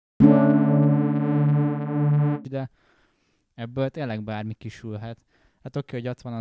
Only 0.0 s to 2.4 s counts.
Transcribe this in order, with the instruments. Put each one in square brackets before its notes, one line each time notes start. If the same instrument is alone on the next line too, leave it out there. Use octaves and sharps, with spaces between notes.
[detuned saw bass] D3 [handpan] A3 C#4 D4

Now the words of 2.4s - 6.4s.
de ebből tényleg bármi kisülhet. Hát oké, hogy ott van a